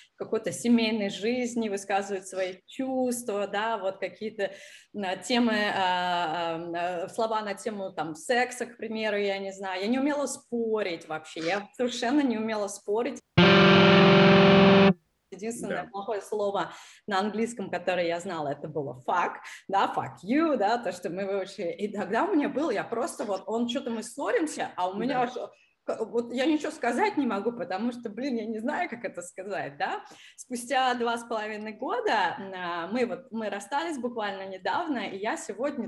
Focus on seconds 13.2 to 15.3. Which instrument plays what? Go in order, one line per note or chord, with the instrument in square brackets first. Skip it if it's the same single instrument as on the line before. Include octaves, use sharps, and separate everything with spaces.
[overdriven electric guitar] F3 G3